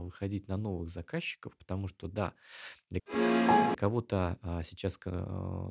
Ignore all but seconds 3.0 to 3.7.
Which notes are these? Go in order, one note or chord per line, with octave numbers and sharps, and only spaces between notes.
F3 A#3 C#4 E4 G#4
G#5